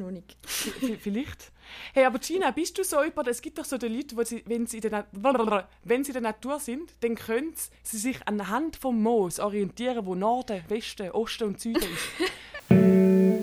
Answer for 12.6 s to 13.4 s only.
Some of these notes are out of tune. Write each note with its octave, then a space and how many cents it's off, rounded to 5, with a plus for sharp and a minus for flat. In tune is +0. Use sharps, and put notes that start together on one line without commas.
F#3 +35 A3 +0